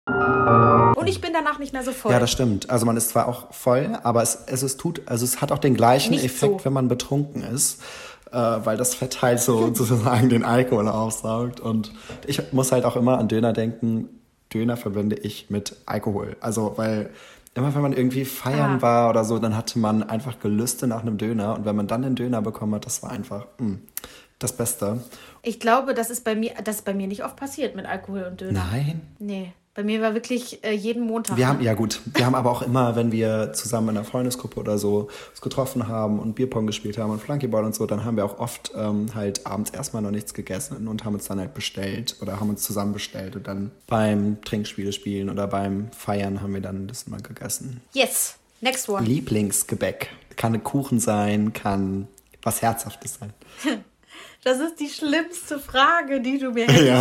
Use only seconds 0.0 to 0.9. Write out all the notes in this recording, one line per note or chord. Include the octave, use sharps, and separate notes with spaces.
C2 F6
D#6
C2
D#6
A#2 D6
D#6
D6
A#2 C6
A#5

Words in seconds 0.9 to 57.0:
Und ich bin danach nicht mehr so voll. ja, das stimmt. Also man ist zwar auch voll, aber es, es, es tut, also es hat auch den gleichen Nicht Effekt, so. wenn man betrunken ist, äh, weil das Fett halt so sozusagen den Alkohol aufsaugt. Und ich muss halt auch immer an Döner denken. Döner verbinde ich mit Alkohol. Also weil immer wenn man irgendwie feiern Ah. war oder so, dann hatte man einfach Gelüste nach einem Döner. Und wenn man dann den Döner bekommen hat, das war einfach mh, das Beste. ich glaube, das ist bei mir, das ist bei mir nicht oft passiert mit Alkohol und Döner. Nein. Nee, bei mir war wirklich äh, jeden Montag. Wir ne? haben, ja gut, wir haben aber auch immer, wenn wir zusammen in einer Freundesgruppe oder so uns getroffen haben und Bierpong gespielt haben und Flunkyball und so, dann haben wir auch oft ähm, halt abends erstmal noch nichts gegessen und haben uns dann halt bestellt oder haben uns zusammen bestellt und dann beim Trinkspiele spielen oder beim Feiern haben wir dann das immer gegessen. Yes, next one. Lieblingsgebäck. Kann ein Kuchen sein, kann was Herzhaftes sein. Das ist die schlimmste Frage, die du mir hättest Ja.